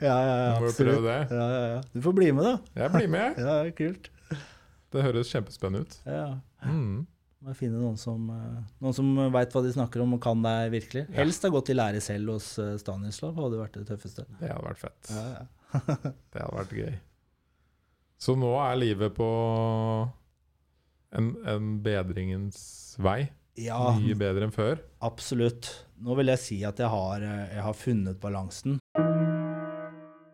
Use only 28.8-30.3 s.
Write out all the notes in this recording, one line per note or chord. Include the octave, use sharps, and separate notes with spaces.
E3 D#4